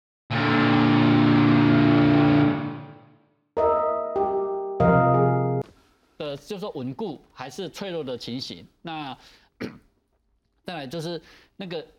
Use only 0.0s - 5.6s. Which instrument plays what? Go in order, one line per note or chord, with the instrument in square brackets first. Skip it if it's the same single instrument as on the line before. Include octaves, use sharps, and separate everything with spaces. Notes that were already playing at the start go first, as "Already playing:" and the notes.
[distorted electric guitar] A#2 D3
[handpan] A#4 D#5 E5
G4
C3 F3 A#4 D#5 F5
G#4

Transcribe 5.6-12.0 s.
的，就说稳固还是脆弱的情形？那再来就是那个